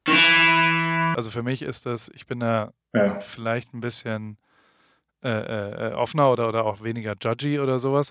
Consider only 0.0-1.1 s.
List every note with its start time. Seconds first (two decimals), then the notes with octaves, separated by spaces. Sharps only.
0.08 D#3
0.13 E3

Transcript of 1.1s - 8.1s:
Also für mich ist das, ich bin da ja. vielleicht ein bisschen äh, äh, offener oder, oder auch weniger judgy oder sowas.